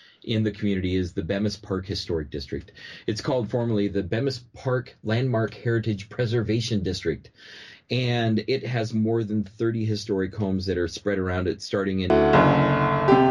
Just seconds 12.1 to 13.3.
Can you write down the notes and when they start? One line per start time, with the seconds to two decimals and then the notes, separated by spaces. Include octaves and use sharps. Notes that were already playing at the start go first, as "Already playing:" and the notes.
Already playing: D2 D3 E4 F#4
12.33 F#1 F#2 D3
13.08 C3 G4